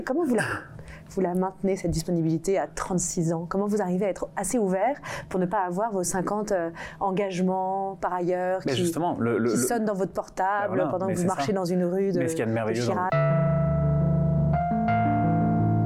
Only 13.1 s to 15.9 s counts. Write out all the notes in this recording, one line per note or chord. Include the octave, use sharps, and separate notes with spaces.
D3 E5
F3
D2
D2
D3
F3
D2
D2
E3 F5
A3
A2 F5
D4
E3
A3
A2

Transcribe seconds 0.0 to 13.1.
Comment vous la, vous la maintenez, cette disponibilité, à 36 ans? Comment vous arrivez à être assez ouvert pour ne pas avoir vos 50 euh, engagements par ailleurs Mais qui, justement, le, le- qui le- sonnent dans votre portable Ben voilà, pendant que vous marchez ça. dans une rue de, Mais ce qu'il y a de merveilleux, de